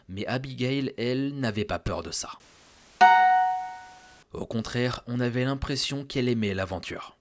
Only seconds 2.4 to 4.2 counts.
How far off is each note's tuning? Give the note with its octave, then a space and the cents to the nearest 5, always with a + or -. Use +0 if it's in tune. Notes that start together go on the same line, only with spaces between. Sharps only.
F#5 +0 A#5 +0